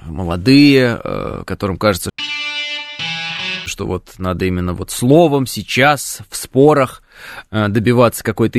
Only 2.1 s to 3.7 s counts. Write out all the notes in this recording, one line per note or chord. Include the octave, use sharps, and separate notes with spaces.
D4
E3
F#3